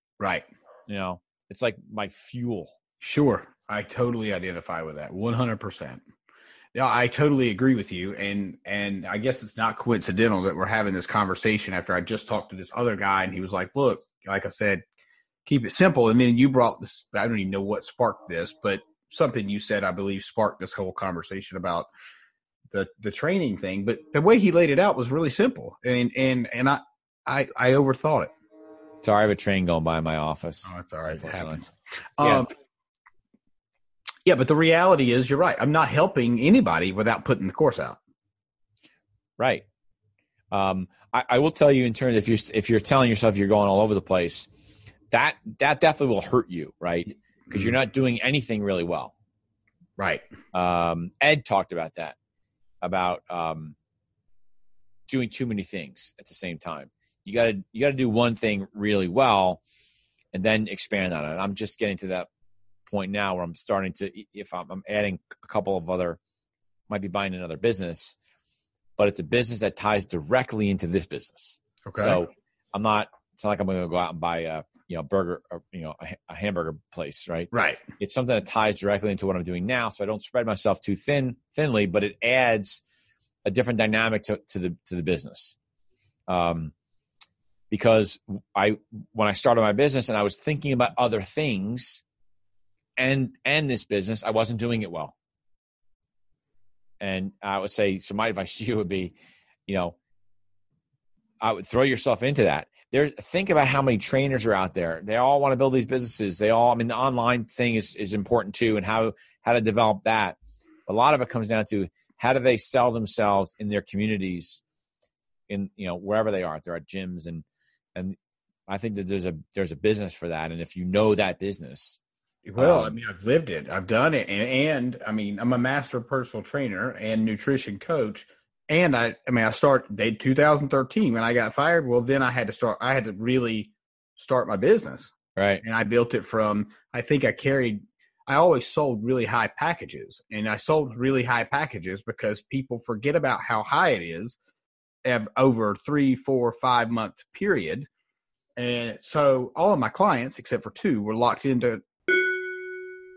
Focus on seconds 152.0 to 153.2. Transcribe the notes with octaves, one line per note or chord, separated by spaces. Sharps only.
F#4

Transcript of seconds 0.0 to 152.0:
Right. You know, it's like my fuel. Sure. I totally identify with that. 100%. Yeah, I totally agree with you and and I guess it's not coincidental that we're having this conversation after I just talked to this other guy and he was like, "Look, like I said, keep it simple." And then you brought this I don't even know what sparked this, but something you said I believe sparked this whole conversation about the the training thing, but the way he laid it out was really simple. And and and I I I overthought it. Sorry, I have a train going by my office. Oh, that's all right. It happens. Um, yeah, but the reality is, you're right. I'm not helping anybody without putting the course out. Right. Um, I, I will tell you in terms if you're if you're telling yourself you're going all over the place, that that definitely will hurt you, right? Because you're not doing anything really well. Right. Um, Ed talked about that, about um, doing too many things at the same time. You got to you got to do one thing really well, and then expand on it. I'm just getting to that point now where I'm starting to if I'm, I'm adding a couple of other, might be buying another business, but it's a business that ties directly into this business. Okay. So I'm not. It's not like I'm going to go out and buy a you know burger or you know a, a hamburger place, right? right. it's something that ties directly into what I'm doing now, so I don't spread myself too thin thinly, but it adds a different dynamic to, to the to the business. Um, because I when I started my business and I was thinking about other things, and and this business, I wasn't doing it well. And I would say, so my advice to you would be, you know, I would throw yourself into that. There's think about how many trainers are out there. They all want to build these businesses. They all, I mean, the online thing is is important too, and how how to develop that. A lot of it comes down to how do they sell themselves in their communities, in you know wherever they are. If they're at gyms and and I think that there's a there's a business for that, and if you know that business, Well, Um, I mean, I've lived it. I've done it, and, and I mean, I'm a master personal trainer and nutrition coach. And I, I mean, I start they 2013 when I got fired. Well, then I had to start. I had to really start my business, right? and I built it from. I think I carried. I always sold really high packages, and I sold really high packages because people forget about how high it is over three, four, five month period. And so all of my clients, except for two, were locked into,